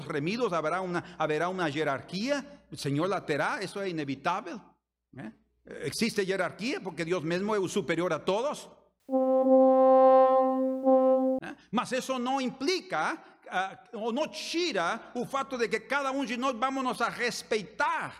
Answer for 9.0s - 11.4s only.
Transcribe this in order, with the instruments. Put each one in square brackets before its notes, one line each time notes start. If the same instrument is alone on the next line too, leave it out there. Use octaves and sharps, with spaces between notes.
[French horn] C4
C4
C4